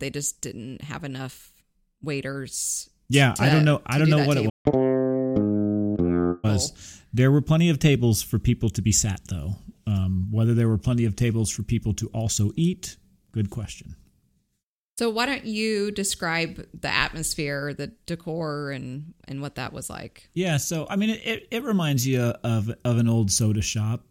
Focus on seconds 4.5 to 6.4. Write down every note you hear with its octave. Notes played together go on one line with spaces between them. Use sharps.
D3
C3
G#2
F2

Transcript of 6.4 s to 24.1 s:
it was. There were plenty of tables for people to be sat, though. Um, whether there were plenty of tables for people to also eat, good question. So why don't you describe the atmosphere, the decor, and and what that was like? Yeah, so I mean, it, it, reminds you of of an old soda shop.